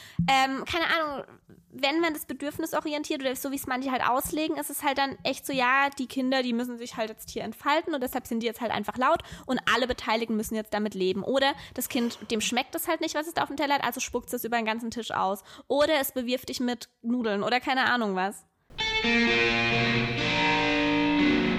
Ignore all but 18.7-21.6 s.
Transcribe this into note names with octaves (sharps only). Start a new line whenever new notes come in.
A4
A#3
A#3 F4
B2 A#3
D4 A#4
D#2 F#3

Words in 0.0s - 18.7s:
Ähm, keine Ahnung, wenn man das Bedürfnis orientiert oder so wie es manche halt auslegen, ist es halt dann echt so, ja, die Kinder, die müssen sich halt jetzt hier entfalten und deshalb sind die jetzt halt einfach laut und alle Beteiligten müssen jetzt damit leben. Oder das Kind, dem schmeckt es halt nicht, was es da auf dem Teller hat, also spuckt es über den ganzen Tisch aus. Oder es bewirft dich mit Nudeln oder keine Ahnung was.